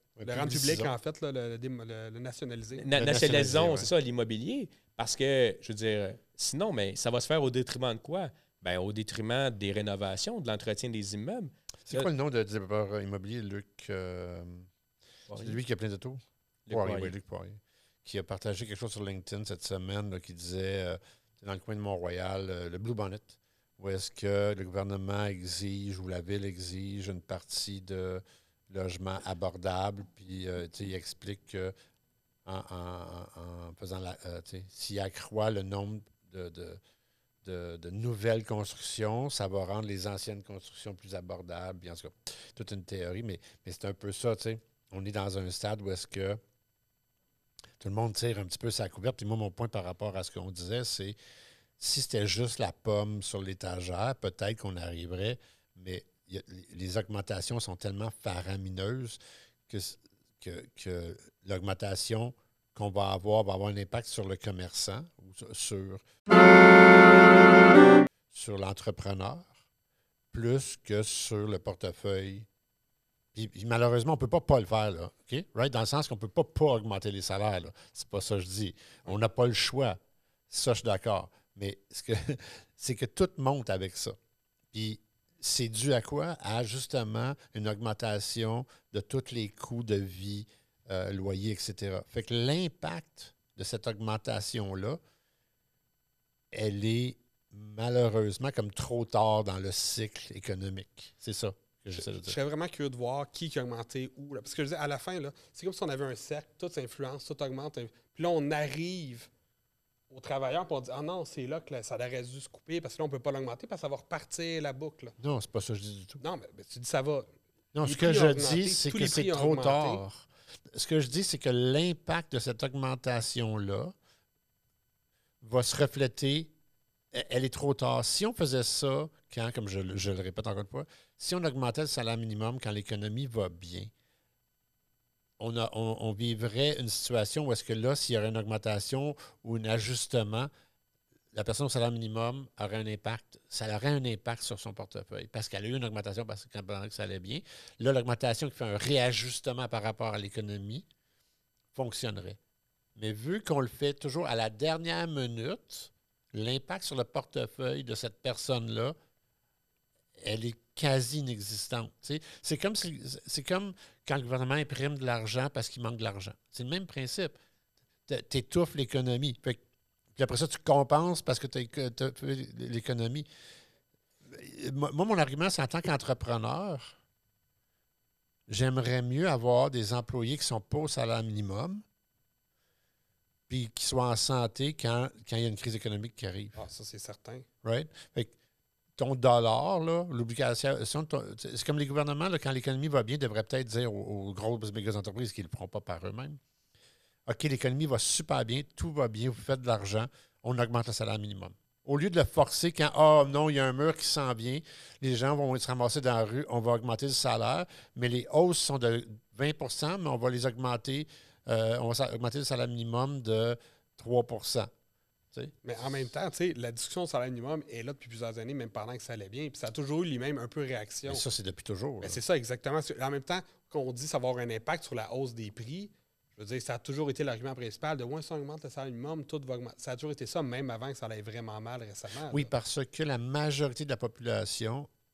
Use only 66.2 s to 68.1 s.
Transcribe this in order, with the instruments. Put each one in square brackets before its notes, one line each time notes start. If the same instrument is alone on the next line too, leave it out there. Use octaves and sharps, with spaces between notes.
[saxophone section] F2 F#3 G#3 A4 F5
C3 F#3 B3 D4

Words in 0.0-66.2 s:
Le rendre public, en fait, là, le, le dé- le- le nationaliser. Na- Le nationalisons, c'est ça, l'immobilier. Parce que, je veux dire, sinon, mais ça va se faire au détriment de quoi? Ben, au détriment des rénovations, de l'entretien des immeubles. C'est quoi le nom de développeur immobilier, Luc euh, C'est lui qui a plein de tours? Luc Poirier, Poirier. oui, Luc Poirier. qui a partagé quelque chose sur LinkedIn cette semaine là, qui disait, euh, dans le coin de Mont-Royal, euh, le Blue Bonnet, où est-ce que le gouvernement exige ou la ville exige une partie de logement abordable, puis euh, il explique que en, en- en faisant la. s'il accroît le nombre de, de- de- de nouvelles constructions, ça va rendre les anciennes constructions plus abordables. Bien sûr, toute une théorie, mais, mais c'est un peu ça, tu sais. On est dans un stade où est-ce que tout le monde tire un petit peu sa couverte. Puis moi, mon point par rapport à ce qu'on disait, c'est si c'était juste la pomme sur l'étagère, peut-être qu'on arriverait, mais les augmentations sont tellement faramineuses que, que, que l'augmentation qu'on va avoir va avoir un impact sur le commerçant ou sur,